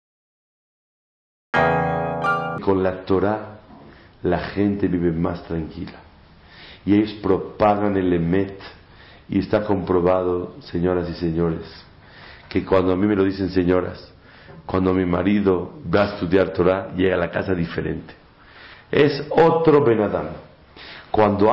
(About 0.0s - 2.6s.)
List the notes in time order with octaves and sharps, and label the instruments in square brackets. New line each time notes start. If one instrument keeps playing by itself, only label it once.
[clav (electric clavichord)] E2 C#3 A#3 [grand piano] G5 G#5 D#6
[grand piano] G5 D6 F6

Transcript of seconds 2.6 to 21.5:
con la Torah la gente vive más tranquila. Y ellos propagan el Emet. Y está comprobado, señoras y señores, que cuando a mí me lo dicen señoras, cuando mi marido va a estudiar Torah, llega a la casa diferente. Es otro Benadam. Cuando